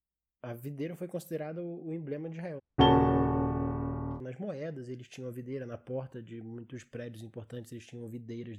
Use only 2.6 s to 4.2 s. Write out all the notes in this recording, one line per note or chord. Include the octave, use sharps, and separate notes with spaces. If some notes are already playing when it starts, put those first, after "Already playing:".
D#1 C#3 F#4 A#4 A5 G7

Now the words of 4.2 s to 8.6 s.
Nas moedas, eles tinham a videira na porta de muitos prédios importantes, eles tinham videiras